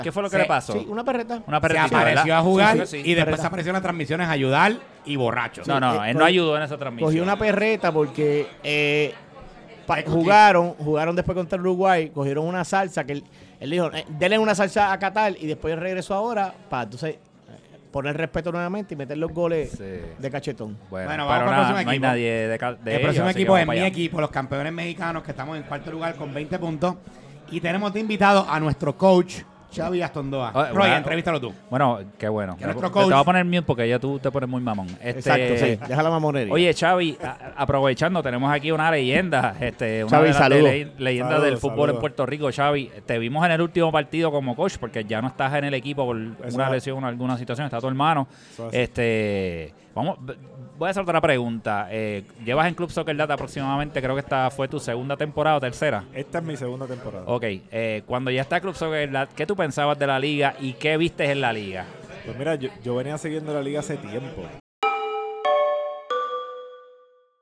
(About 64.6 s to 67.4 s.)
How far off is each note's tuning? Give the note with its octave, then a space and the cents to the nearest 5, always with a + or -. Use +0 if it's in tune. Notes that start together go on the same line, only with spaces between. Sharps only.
A4 -35 G5 +35 E6 -35
D5 +0 F#5 +0 C#6 -30
B4 +15 D6 +0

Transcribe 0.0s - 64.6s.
¿Qué fue lo que Se- le pasó? Sí, una perreta. Una Se perrita, apareció ¿verdad? a jugar Sí, sí, sí. y después apareció en las transmisiones a ayudar y borracho. No, no, eh, él no ayudó en esa transmisión. Cogió una perreta porque eh, pa- Ay, ¿con jugaron, jugaron después contra Uruguay, cogieron una salsa que él, él dijo, eh, denle una salsa a Qatar y después regresó ahora para entonces poner respeto nuevamente y meter los goles Sí. de cachetón. Bueno, Bueno, vamos para el próximo no hay equipo. nadie de, de el próximo ellos, equipo es mi equipo, los campeones mexicanos, que estamos en cuarto lugar con 20 puntos. Y tenemos de invitado a nuestro coach, Xavi Astondoa. Ah, Roy, bueno. entrevístalo tú. Bueno, qué bueno. Que Te, nuestro te coach- voy a poner mute porque ya tú te pones muy mamón. Este, Exacto, sí. Deja la mamonería. Oye, Xavi, a- aprovechando, tenemos aquí una leyenda, este, una Xavi, de las saludos. de ley- leyendas Saludos, del fútbol en. Puerto Rico. Xavi, te vimos en el último partido como coach porque ya no estás en el equipo por una lesión o alguna situación, está tu hermano. Este, vamos, voy a hacer otra pregunta. Eh, llevas en Club Soccer Data aproximadamente, creo que esta fue tu segunda temporada o tercera. Esta es mi segunda temporada. Ok, eh, cuando ya está Club Soccer Data, ¿qué tú pensabas de la liga y qué viste en la liga? Pues mira, yo, yo venía siguiendo la liga hace tiempo